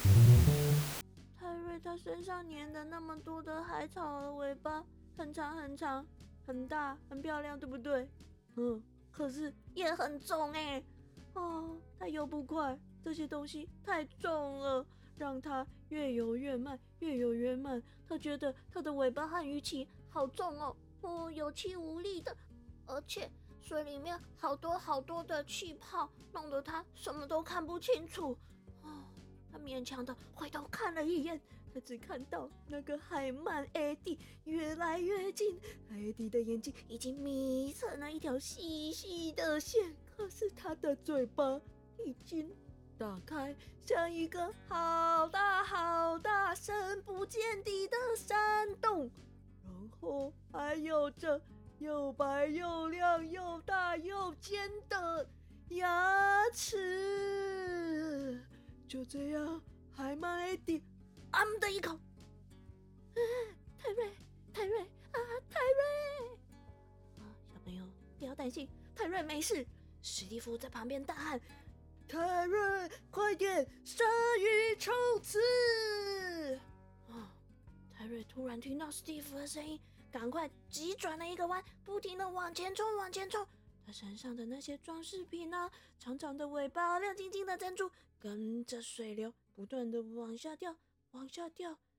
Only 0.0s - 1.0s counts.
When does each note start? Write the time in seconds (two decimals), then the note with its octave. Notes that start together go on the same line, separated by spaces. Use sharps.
0.05 G2
0.15 A#2
0.26 B2
0.36 E2
0.47 D3